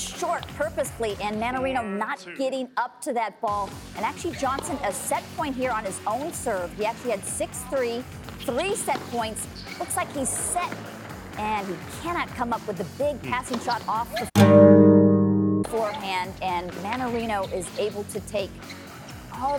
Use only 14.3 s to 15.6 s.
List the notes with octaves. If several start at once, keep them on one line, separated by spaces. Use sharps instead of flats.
G#2 D#3 G3